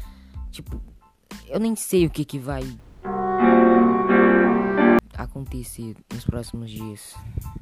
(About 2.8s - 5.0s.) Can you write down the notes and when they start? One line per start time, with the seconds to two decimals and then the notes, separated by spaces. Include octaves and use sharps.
3.05 C2 F#4
3.40 A#2 G3 C4
3.74 C2
4.09 A#2 G3 C4
4.43 C2 G4
4.78 A#2 G3 D4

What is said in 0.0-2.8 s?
Tipo, eu nem sei o que, que vai